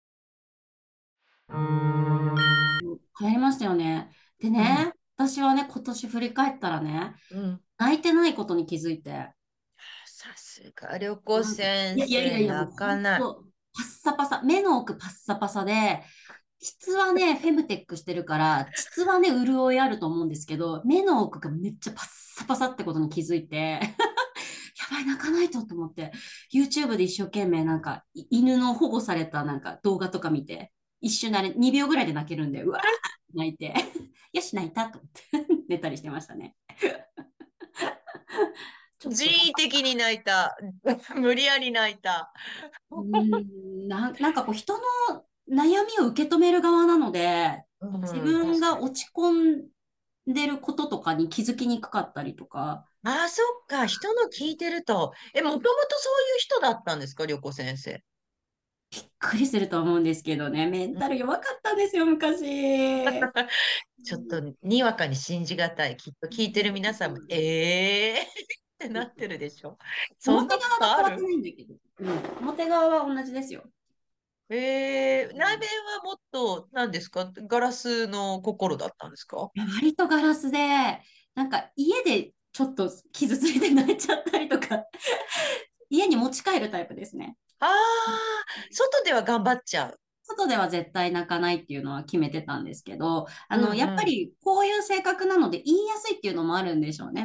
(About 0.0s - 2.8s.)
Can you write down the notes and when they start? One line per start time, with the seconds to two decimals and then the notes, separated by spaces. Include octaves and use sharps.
1.51 D3 D#3
2.37 F6 A#6 G7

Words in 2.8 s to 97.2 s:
流行りましたよね。でね、私はね、今年振り返ったらね、うん。泣いてないことに気づいて。さすが旅行先いやいやいやい生、や、泣かない。パッサパサ、目の奥パッサパサで、質はね、 フェムテックしてるから、質はね、潤いあると思うんですけど、目の奥がめっちゃパッサパサってことに気づいて、 やばい、泣かないとと思って、YouTube で一生懸命なんか、い犬の保護されたなんか動画とか見て、一瞬であれ2秒ぐらいで泣けるんで、うわ 泣いて、よし、泣いたと思って、寝たりしてましたね。人為的に泣いた。無理やり泣いた。うーんな、なんかこう人の悩みを受け止める側なので、自分が落ち込んでることとかに気づきにくかったりとか、ああ、そっか。人の聞いてると。え、もともとそういう人だったんですか、旅行先生。びっくりすると思うんですけどね、メンタル弱かったんですよ、昔。ちょっと、にわかに信じがたい。きっと聞いてる皆さんも、ええーってなってるでしょ。そんな表ことある？側が変わってないんだけど。うん。表側は同じですよ。ええー内面はもっと、何ですか？ガラスの心だったんですか？割とガラスで、なんか家でちょっと傷ついて泣いちゃったりとか、家に持ち帰るタイプですね。ああ、外では頑張っちゃう。外では絶対泣かないっていうのは決めてたんですけど、あの、うんうんやっぱりこういう性格なので言いやすいっていうのもあるんでしょうね。